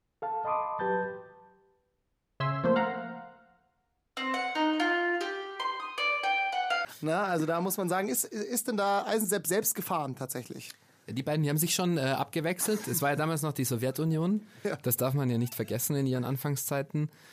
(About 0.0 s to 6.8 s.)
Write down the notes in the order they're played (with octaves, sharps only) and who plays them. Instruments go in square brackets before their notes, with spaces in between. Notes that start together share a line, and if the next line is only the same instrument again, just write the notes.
[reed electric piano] A4 F5 A5
D#5 A5 B5 C6 D6 D#6
F#3 G4 B4 A5 G6 A6
[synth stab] C#3 E5 G#5 C6 E6
F3 A3 A#3 C5
F5 F#5 A#5
[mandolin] C4
F#5
D#4
F4
G4
C6
D#6
D5
G5
F#5
F5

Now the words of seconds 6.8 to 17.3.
Na, also da muss man sagen, ist, ist denn da Eisensepp selbst gefahren tatsächlich? Die beiden, die haben sich schon äh, abgewechselt. Es war ja damals noch die Sowjetunion. Ja. Das darf man ja nicht vergessen in ihren Anfangszeiten.